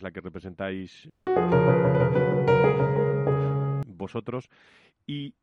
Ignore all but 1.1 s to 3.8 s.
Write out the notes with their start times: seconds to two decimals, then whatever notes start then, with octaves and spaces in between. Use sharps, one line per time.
1.27 F#4
1.36 F3 G#4
1.52 C#3 A#4
1.68 C#3 B4
1.85 C#3
1.95 B4
2.00 C#3 A#4
2.15 F#3 B4
2.32 F#3 B4
2.48 C#3 A#4
2.63 G#3 G#4
2.79 C#3 A#4
2.96 G#3 A#4
3.11 G#3
3.27 C#3 G#4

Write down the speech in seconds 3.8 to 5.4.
vosotros? Y,